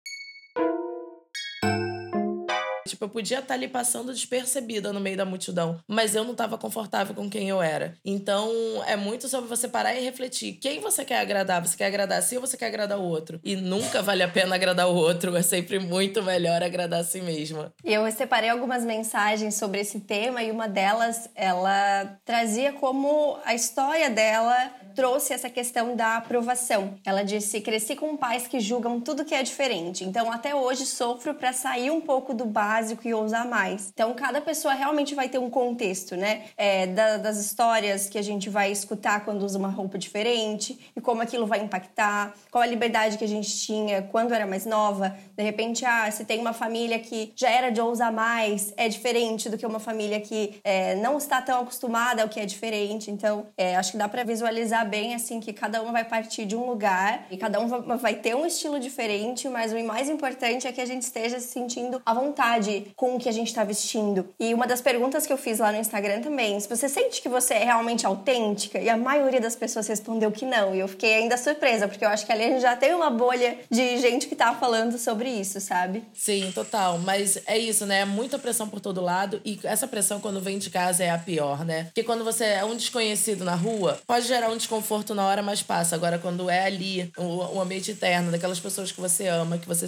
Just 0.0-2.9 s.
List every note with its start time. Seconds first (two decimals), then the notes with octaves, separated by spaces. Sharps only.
0.06 C#7
0.56 E4 F4 A#4 B4
1.35 G#6 A#6 C#7
1.62 G#2 F4 A4 F#5 G5 E7
2.13 G#3 F4
2.48 C5 D#5 F#5 G#5 B5 D6